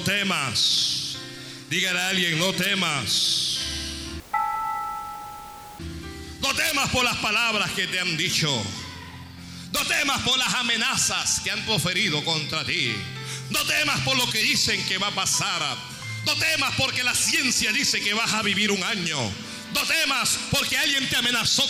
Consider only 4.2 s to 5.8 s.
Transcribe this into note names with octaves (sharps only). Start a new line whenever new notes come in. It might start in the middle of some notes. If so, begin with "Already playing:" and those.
G#5 A5 E6 B6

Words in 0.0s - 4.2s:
temas. Dígale a alguien, no temas.